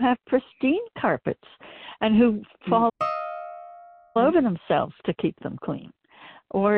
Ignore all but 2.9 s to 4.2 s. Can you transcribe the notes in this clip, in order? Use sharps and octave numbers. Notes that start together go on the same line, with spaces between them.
D#5 F5 C#6 D#6 E6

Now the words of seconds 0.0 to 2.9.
have pristine carpets and who fall